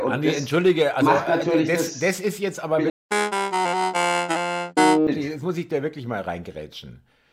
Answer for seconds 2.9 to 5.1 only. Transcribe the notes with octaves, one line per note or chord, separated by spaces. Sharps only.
G#3
G3
F#3
F3
F#3
F3
E3
F3
D#3 F#3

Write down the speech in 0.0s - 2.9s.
Und Andi, entschuldige, also macht natürlich das, das das ist jetzt aber Bild.